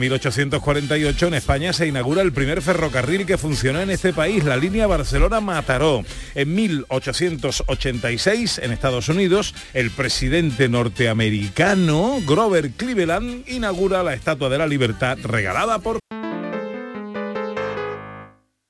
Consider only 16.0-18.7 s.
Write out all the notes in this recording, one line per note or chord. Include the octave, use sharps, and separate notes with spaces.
A3
E4
F3 D4
D5
G#3 A4 C5
B3
G#3
G#3 B4 D5
G#3 A4 C5
G#1 A4 C5
G#1 G#4 B4